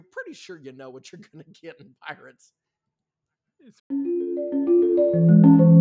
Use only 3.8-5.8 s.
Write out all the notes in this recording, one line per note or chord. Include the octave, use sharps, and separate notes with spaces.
C#4
F4
A4
D5
C#4
F4
A4
D5
E3
G#3
C#4
E3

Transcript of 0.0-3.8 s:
pretty sure you know what you're going to get in Pirates. It's